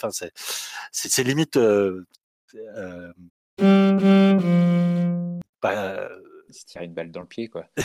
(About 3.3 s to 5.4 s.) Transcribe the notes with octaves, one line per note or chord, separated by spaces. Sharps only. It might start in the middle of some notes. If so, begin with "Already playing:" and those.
G3
G3
F3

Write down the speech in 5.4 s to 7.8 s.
bah, se tirer une balle dans le pied, quoi.